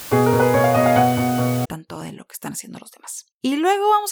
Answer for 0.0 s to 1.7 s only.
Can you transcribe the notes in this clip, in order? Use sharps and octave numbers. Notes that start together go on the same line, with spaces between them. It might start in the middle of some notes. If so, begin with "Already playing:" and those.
B2 G#4
A#4
B2
B4
B2 C#5
F5
B2 D#5
F5
B2 F#5
B2
B2